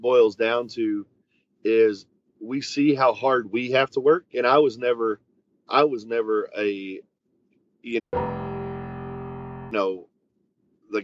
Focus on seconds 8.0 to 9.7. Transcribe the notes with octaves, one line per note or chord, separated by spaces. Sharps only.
F1 C2 B4 A#5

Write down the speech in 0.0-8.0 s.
boils down to is we see how hard we have to work. And I was never, I was never a, you